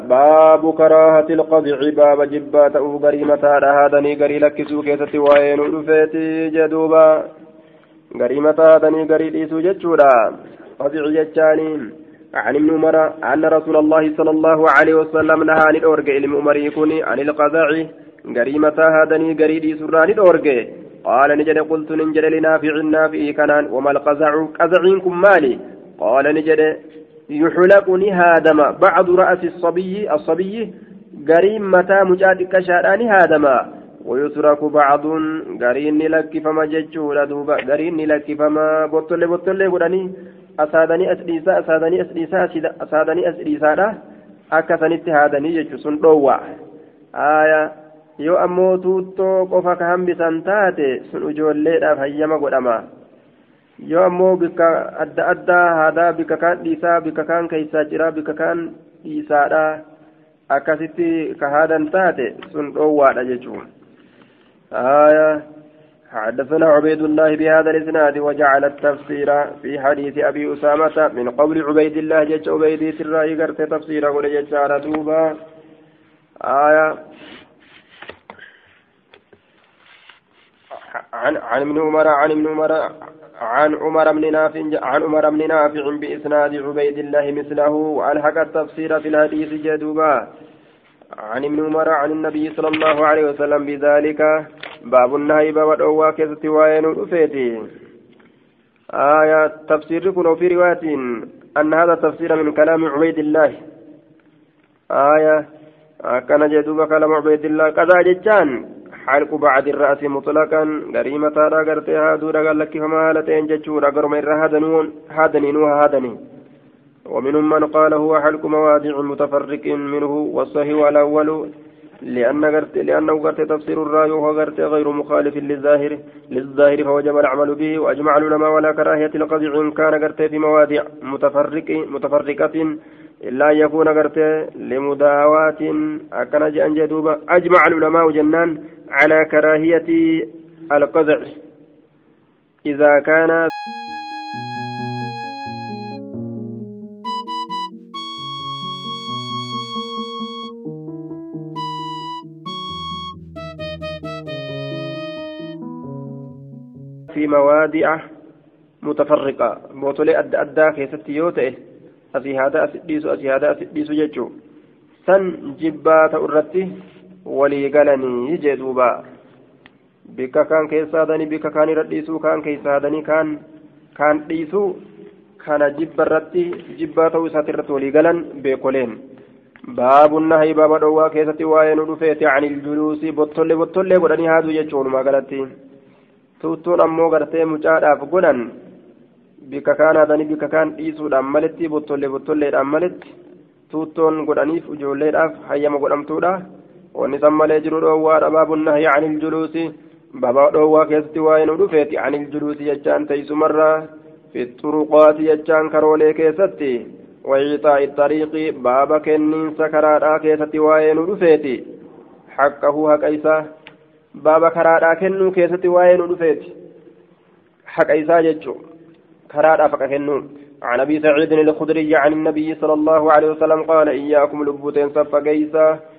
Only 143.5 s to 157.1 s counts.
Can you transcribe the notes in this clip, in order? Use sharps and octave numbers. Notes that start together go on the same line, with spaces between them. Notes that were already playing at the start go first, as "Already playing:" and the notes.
Already playing: G#5
A#3
D#4
D#4
B2
B2
B2
A#3
C#4
A#2
G#3
C#4
A#2
G#3
G#3
G#3
A#3 B5
E4 B5
F#3 B5
A#3
E4 C#6
C#3
C#3
F#3
A#3
B2
B2
A#3
A#3
A#3
A#3
A#3
D#3
E4
E4
D#3
D#3 B5
E4
E4
D#3
F#3 C#6
E2
F#3
E2
D#3 E5
E2 D#5
D#3 D#5
D#3 E5
C#3 D#5
C#3
E3
D#4
D#4
E3
B3
C#3
B3
C#3
B3
C#3